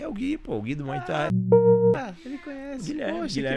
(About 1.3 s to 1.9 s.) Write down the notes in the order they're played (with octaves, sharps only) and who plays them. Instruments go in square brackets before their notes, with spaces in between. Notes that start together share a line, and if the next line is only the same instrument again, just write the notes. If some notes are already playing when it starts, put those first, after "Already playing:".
Already playing: [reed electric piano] A#2 F#3
A#4